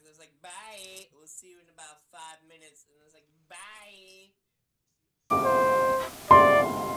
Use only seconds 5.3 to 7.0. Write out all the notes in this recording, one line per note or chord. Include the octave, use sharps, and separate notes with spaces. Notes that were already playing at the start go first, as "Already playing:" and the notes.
Already playing: D6
C5
D5 C6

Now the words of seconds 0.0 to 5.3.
It's like, bye. We'll see you in about five minutes. And it's like, bye.